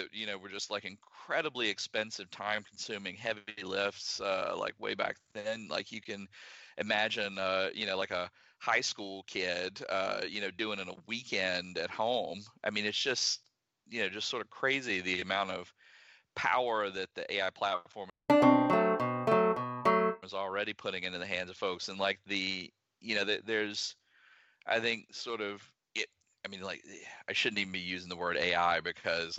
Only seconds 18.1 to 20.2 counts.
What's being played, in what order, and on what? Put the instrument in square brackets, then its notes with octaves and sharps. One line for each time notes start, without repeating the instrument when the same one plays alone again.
[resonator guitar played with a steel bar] D4
B2 C4
F#3 A3
B2
F#3 A3
B2
F#3 A3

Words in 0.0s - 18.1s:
that you know were just like incredibly expensive time consuming heavy lifts uh, like way back then like you can imagine uh, you know like a high school kid, uh, you know, doing in a weekend at home. I mean, it's just, you know, just sort of crazy the amount of power that the AI platform